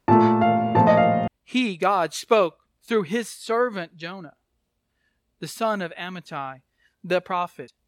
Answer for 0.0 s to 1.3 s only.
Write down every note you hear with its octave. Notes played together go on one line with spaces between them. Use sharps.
A#2 A3 A5
F5
A#2 F3 A3 A5
D#5
F5